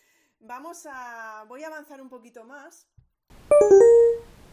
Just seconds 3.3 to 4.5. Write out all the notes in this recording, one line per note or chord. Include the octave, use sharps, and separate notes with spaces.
D5
G#4
G4
A#4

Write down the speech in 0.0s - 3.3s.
Vamos a, voy a avanzar un poquito más.